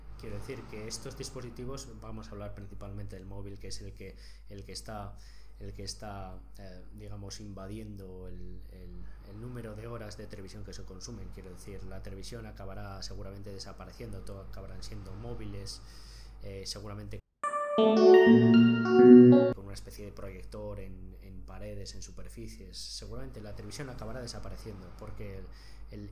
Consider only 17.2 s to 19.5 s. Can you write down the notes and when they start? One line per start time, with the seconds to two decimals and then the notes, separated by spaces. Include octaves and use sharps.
17.43 D5
17.78 A3
17.97 F#4
18.14 A#5
18.27 A#2
18.54 F6
18.85 F#4
18.99 B2
19.32 C#4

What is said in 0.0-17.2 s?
Quiero decir que estos dispositivos, vamos a hablar principalmente del móvil, que es el que, el que está, el que está eh, digamos, invadiendo el, el, número de horas de televisión que se consumen. Quiero decir, la televisión acabará seguramente desapareciendo, todo acabarán siendo móviles. Eh, seguramente